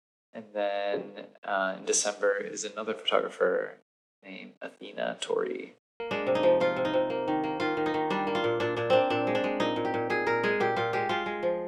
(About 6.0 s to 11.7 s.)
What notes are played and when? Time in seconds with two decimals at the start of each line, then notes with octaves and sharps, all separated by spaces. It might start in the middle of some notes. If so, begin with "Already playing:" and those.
Already playing: A#3
6.11 G#3 D4
6.27 C3
6.35 D#4
6.43 F3
6.60 F3 F4
6.77 C3
6.85 D#4
6.94 C3
7.10 A#3
7.28 D#3
7.44 A#3
7.60 D#3 F4
7.77 D#3
7.86 D#4
7.94 D#3
8.10 G3 D4
8.27 A#3
8.35 F4
8.44 A#2
8.60 A#2 D4
8.76 A#2 D4
8.90 A#3 C4 D4
9.10 A#2 D4
9.27 G#3
9.35 D4
9.44 G#3
9.60 A#2 D#4
9.76 A#2
9.85 G4
9.94 A#2
10.10 A#2 G#4
10.27 A#2 A#4
10.44 G#3 G#4
10.60 A#2 G4
10.77 A#2 F4
10.93 G#3 G4
11.09 G#3 F4
11.26 G#3
11.43 F3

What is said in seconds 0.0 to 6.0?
And then uh, in December is another photographer named Athena Torri,